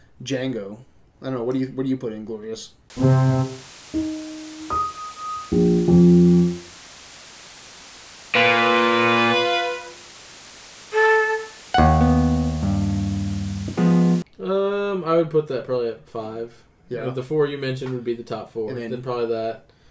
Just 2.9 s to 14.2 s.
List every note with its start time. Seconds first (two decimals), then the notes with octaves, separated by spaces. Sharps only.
3.00 C3
3.94 D#4
4.70 D#6
5.52 A#1
5.88 F2
8.35 A#2 F4 B4
10.93 A4
11.74 D#2 F#5
12.01 B3
12.63 G2
13.77 F3 G#3 B3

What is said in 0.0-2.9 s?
Django. I don't know. What do you what do you put in Glorious?